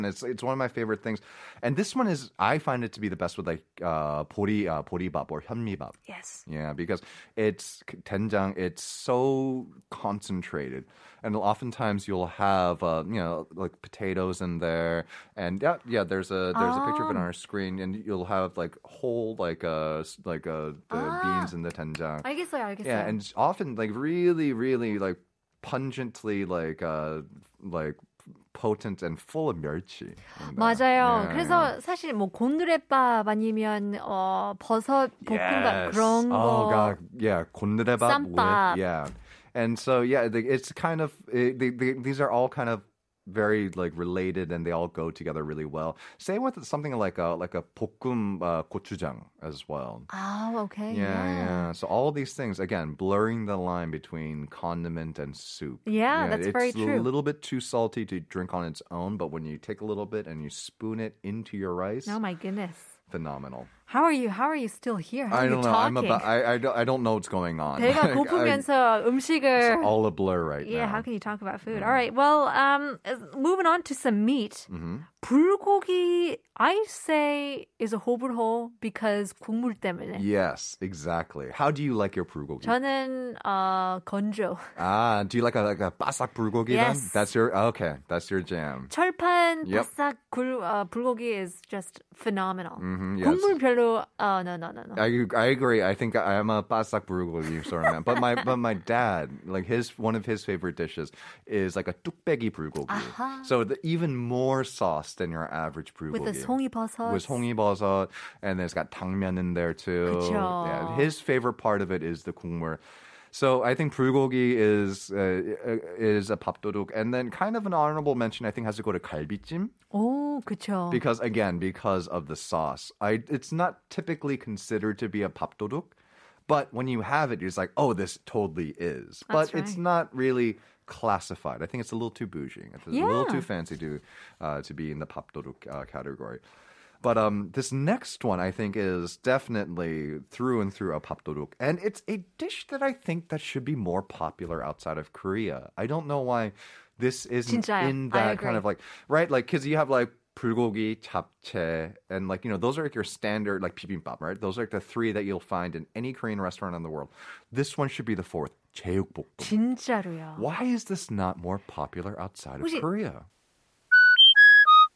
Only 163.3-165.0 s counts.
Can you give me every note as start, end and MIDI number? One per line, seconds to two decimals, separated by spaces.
163.92 164.17 90
164.18 164.32 103
164.36 164.66 92
164.66 164.83 87